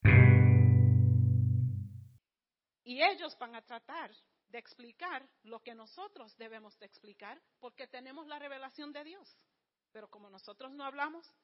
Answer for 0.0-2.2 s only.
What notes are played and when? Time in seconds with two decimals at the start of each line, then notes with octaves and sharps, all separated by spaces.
0.05 G2 B2